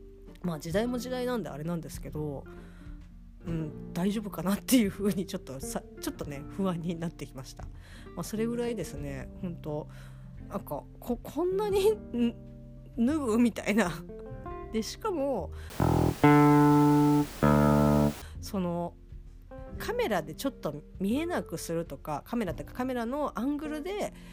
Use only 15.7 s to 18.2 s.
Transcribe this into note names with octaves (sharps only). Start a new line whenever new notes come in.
E1
D3
D2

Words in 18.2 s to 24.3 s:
そのカメラでちょっと見えなくするとかカメラってかカメラのアングルで